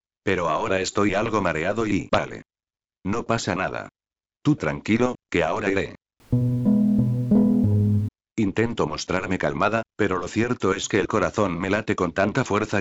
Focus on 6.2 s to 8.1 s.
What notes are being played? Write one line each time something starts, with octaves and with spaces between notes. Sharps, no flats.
B2
G#3 B3
B2
G#3 B3
G#2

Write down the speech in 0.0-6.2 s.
Pero ahora estoy algo mareado y... Vale. No pasa nada. Tú tranquilo, que ahora iré.